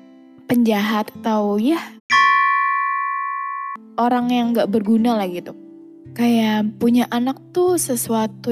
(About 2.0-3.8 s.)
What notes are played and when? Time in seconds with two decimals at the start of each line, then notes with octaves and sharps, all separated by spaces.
2.10 C6 C#6 A6 B6 D7